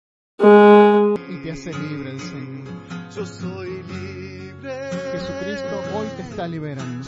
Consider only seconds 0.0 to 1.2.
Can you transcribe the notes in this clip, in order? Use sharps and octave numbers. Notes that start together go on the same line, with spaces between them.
G#3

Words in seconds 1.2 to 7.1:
Y te hace libre el Señor. Yo soy libre. Jesucristo hoy te está liberando.